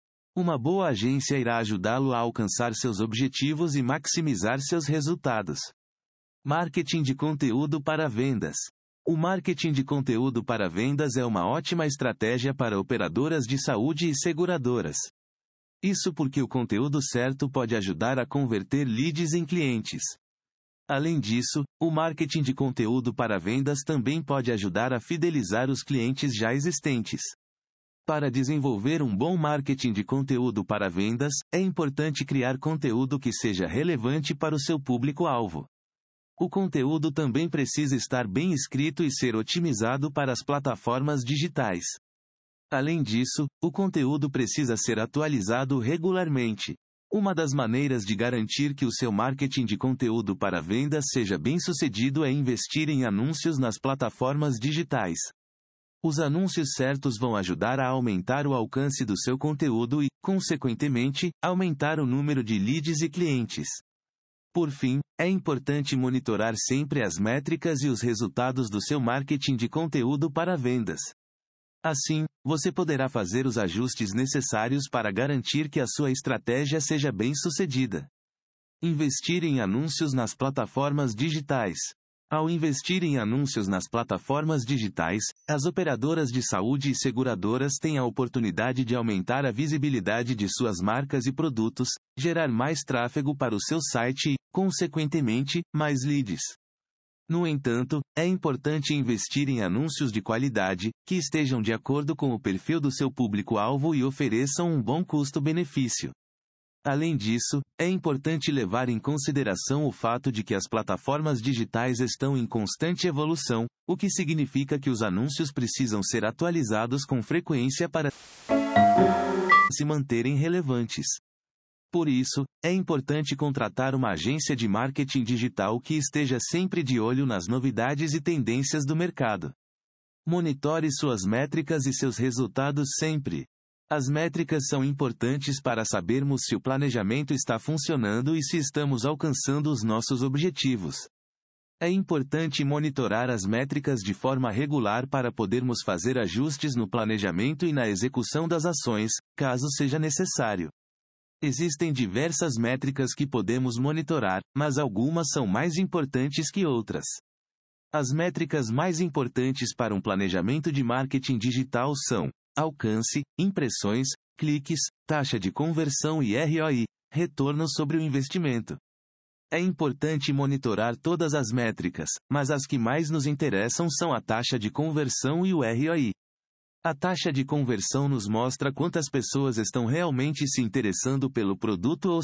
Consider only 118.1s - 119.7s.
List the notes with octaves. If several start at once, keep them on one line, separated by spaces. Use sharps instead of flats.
A3 C#4
G#2 F5
F2 F#3 G3
D6 B6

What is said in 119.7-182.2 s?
se manterem relevantes. Por isso, é importante contratar uma agência de marketing digital que esteja sempre de olho nas novidades e tendências do mercado. Monitore suas métricas e seus resultados sempre. As métricas são importantes para sabermos se o planejamento está funcionando e se estamos alcançando os nossos objetivos. É importante monitorar as métricas de forma regular para podermos fazer ajustes no planejamento e na execução das ações, caso seja necessário. Existem diversas métricas que podemos monitorar, mas algumas são mais importantes que outras. As métricas mais importantes para um planejamento de marketing digital são alcance, impressões, cliques, taxa de conversão e ROI, retorno sobre o investimento. É importante monitorar todas as métricas, mas as que mais nos interessam são a taxa de conversão e o ROI. A taxa de conversão nos mostra quantas pessoas estão realmente se interessando pelo produto ou